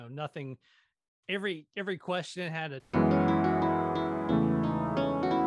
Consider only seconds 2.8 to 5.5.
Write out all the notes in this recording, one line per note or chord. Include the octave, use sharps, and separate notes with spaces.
F#2 E3 G#3 B3
C#4
E4
F#4
E4
E4
E2 C#3 E3 A3 E4
D#4
C#4
F#4
E4